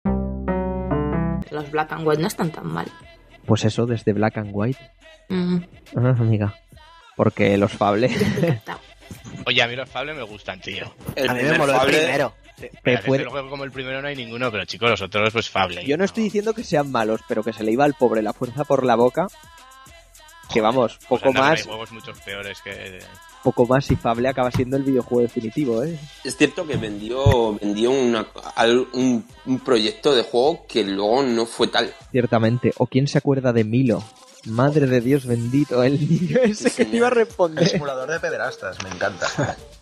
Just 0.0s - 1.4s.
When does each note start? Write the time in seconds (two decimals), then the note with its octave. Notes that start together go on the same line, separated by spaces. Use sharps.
0.05 C2 C3 G3
0.48 F#3
0.91 D3
1.12 E3